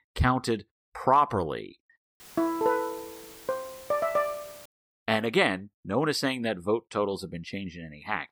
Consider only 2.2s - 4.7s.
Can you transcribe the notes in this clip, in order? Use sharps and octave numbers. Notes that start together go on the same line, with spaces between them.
E4
A4
B4
C5
D5
E5
D5